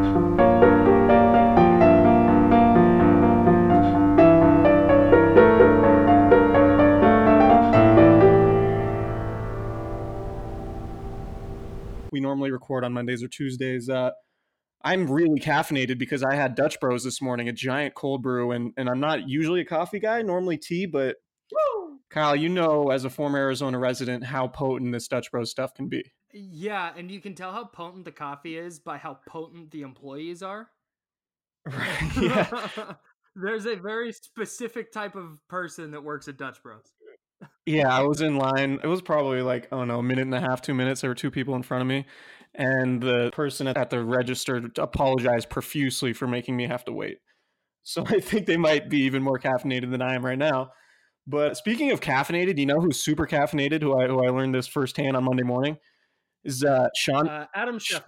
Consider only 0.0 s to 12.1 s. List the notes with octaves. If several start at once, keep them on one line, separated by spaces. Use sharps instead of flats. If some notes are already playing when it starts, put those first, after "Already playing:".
Already playing: G2
F3
A#3 C#5
G2 A#4
A#3 G4
A#3 D5
A#3 F5
F3 G5
G2 E5
A#3
G2
A#3
F3
G2
A#3
F3
G2 F5
G2
E3 E5
G2
G2 D5
G2 C#5
E3 A#4
A3 A#4
G2 A#4
G2 C#5
G2 F5
G2 A#4
G2 C#5
G2 D5
A3 F5
G2 E5
G5
A#3 F5
A2 E5
E3 D5
E3 G4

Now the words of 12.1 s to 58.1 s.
We normally record on Mondays or Tuesdays. Uh, I'm really caffeinated because I had Dutch Bros this morning, a giant cold brew, and, and I'm not usually a coffee guy, normally tea, but Woo! Kyle, you know, as a former Arizona resident, how potent this Dutch Bros stuff can be. Yeah, and you can tell how potent the coffee is by how potent the employees are. Right. Yeah. There's a very specific type of person that works at Dutch Bros. Yeah, I was in line. It was probably like, oh no, a minute and a half, two minutes. There were two people in front of me. And the person at the register apologized profusely for making me have to wait. So I think they might be even more caffeinated than I am right now. But speaking of caffeinated, you know who's super caffeinated? Who I who I learned this firsthand on Monday morning is uh, Sean uh, Adam Schefter.